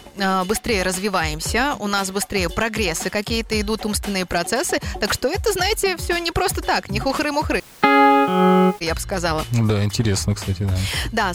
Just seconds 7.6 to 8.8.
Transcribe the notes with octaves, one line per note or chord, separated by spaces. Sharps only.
C#4 G#4
F#3